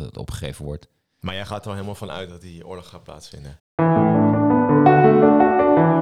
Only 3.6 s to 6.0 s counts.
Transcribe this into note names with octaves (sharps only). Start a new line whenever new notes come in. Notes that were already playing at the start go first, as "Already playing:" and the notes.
E3
A2
D4
D4
B3
D3
F#4
A3
D4
F#4
D4
E3